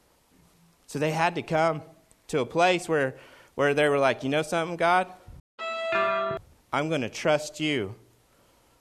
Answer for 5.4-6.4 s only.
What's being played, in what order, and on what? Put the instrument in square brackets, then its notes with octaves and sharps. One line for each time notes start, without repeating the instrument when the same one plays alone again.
[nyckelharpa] E5
[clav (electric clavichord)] G3 F4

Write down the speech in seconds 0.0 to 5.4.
So they had to come to a place where, where they were like, you know something, God?